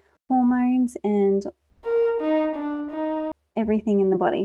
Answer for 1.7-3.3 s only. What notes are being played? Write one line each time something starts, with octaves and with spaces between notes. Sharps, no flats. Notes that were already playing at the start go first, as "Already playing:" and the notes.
A#4
D#4
D4
D#4